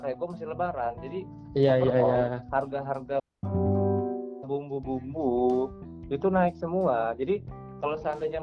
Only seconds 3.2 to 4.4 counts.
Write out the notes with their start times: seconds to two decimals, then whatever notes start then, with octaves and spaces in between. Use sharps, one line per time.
3.43 G2 B2 G3 C4
3.54 F#2
3.66 G2
3.72 B2 G3 C4